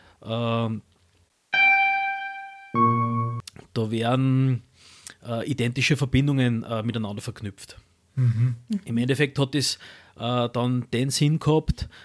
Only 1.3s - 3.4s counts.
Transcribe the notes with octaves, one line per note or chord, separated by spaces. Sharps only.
G5
A#2 C#6